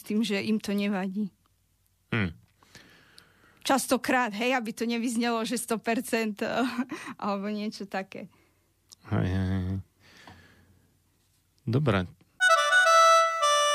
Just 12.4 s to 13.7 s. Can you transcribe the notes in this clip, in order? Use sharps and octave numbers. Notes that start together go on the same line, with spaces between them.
F#5
E5
D5
F#5
E5
D5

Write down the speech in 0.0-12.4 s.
tým, že im to nevadí. Hmm. Častokrát, hej, aby to nevyznelo, že 100% alebo niečo také. Hej, hej, hej. Dobre.